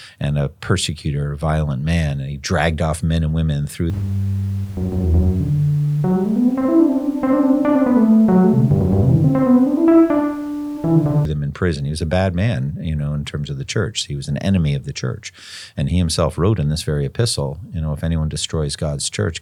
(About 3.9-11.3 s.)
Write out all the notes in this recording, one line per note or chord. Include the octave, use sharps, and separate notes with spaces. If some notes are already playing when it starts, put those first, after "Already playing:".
Already playing: G2
F#2
F#2
E2
F#2
D3
F#3
G3
A3
B3
C4
C4
E4
D4
C4
D4
C4
D4
C4
D4
D4
C4
B3
A3
F#3
A3
C3
D3
G2
F#2
G2
C3
E3
D3
C4
C4
B3
C4
D4
E4
E4
D4
E3
D3
D3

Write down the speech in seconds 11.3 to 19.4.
them in prison. He was a bad man, you know, in terms of the church. He was an enemy of the church, and he himself wrote in this very epistle, you know, if anyone destroys God's church,